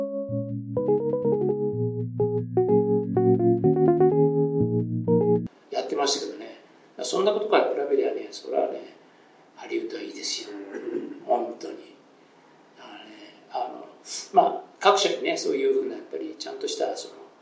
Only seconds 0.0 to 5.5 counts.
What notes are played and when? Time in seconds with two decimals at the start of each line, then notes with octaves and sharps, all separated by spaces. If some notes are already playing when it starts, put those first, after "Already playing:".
Already playing: G#3 C#4 C#5
0.29 A#2 G#3 C#4
0.77 C#3 G#3 B3 D#4 B4
0.88 G#4
1.00 A#4
1.13 B4
1.24 C#3 G#3 B3 D#4 A#4
1.32 G#4
1.41 F#4
1.49 G#4
1.72 A#2 F3 B3
2.20 A#2 F3 B3 G#4
2.57 F#4
2.68 A#2 F#3 A#3 C#4 G#4
3.16 A#2 F#3 A#3 C#4 F#4
3.40 F4
3.64 D#3 A#3 C#4 F#4
3.76 F#4
3.88 F4
4.00 F#4
4.11 D#3 A#3 C#4 G#4
4.60 A#2 F3 A#3 D#4
5.07 A#2 F3 A#3 D#4 A#4
5.21 G#4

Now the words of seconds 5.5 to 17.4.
やってましたけどね。そんなことから比べりゃねそれはねハリウッドはいいですよ。本当にあのまあ各社にねそういうふうなやっぱりちゃんとしたその